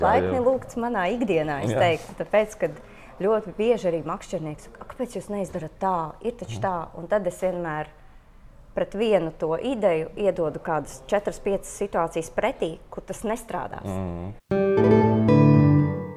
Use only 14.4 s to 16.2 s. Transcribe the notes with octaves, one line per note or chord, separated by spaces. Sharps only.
G3
A2 A4
B4
A4
A2
D3 B4
G2
F#2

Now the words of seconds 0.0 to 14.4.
Laipni lūgts manā ikdienā, es Jā. teiktu, tāpēc, ka ļoti bieži arī makšķernieks saka, "A, kāpēc jūs neizdarat tā, ir taču tā, un tad es vienmēr pret vienu to ideju iedodu kādas 4-5 situācijas pretī, kur tas nestrādās. Mm.